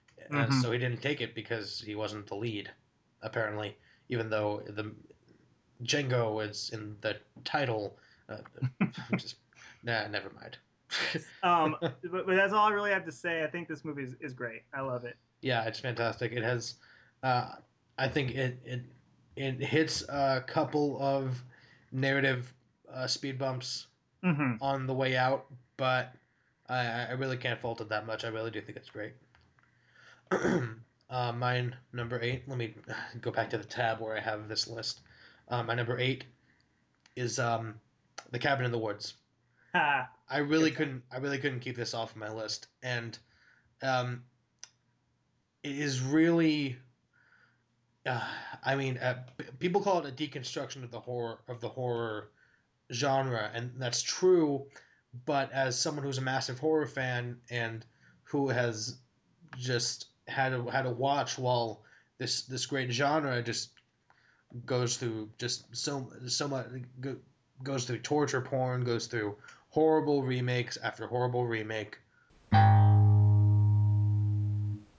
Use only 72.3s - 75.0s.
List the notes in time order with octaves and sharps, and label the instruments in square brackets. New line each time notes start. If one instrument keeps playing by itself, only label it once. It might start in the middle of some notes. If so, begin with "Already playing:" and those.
[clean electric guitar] G#2 G5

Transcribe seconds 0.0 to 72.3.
and Mhm. so he didn't take it because he wasn't the lead, apparently. Even though the Django is in the title, uh, just nah, never mind. Um, but, but that's all I really have to say. I think this movie is, is great. I love it. Yeah, it's fantastic. It has, uh, I think it it it hits a couple of narrative uh, speed bumps hmm on the way out, but I, I really can't fault it that much. I really do think it's great. uh, mine number eight. Let me go back to the tab where I have this list. Uh, my number eight is um, the Cabin in the Woods. Ha. I really couldn't. I really couldn't keep this off my list, and um, it is really. Uh, I mean, uh, people call it a deconstruction of the horror of the horror genre, and that's true. but as someone who's a massive horror fan and who has just had to had to watch while this this great genre just goes through just so so much goes through torture porn, goes through horrible remakes after horrible remake.